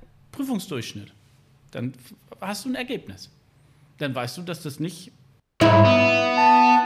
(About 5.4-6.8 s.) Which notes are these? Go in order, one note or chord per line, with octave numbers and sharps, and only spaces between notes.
C2 G#2 E4
B3
A5